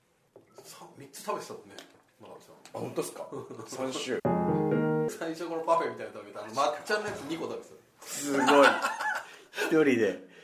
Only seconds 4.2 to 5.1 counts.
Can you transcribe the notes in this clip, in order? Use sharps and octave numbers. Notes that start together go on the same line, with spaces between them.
F2 G#3 G#4
D#3
D#3 A#3 A#4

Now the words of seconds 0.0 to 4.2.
さ3つ食べてたもんね 真壁さん。あ本当ですか？3週。